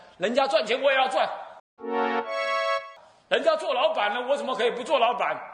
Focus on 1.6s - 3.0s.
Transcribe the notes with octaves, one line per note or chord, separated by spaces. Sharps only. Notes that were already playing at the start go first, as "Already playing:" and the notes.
A#3 C#4 F#4 A4 A#4
C#5 E5 C#6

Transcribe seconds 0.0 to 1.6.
人家赚钱我也要赚，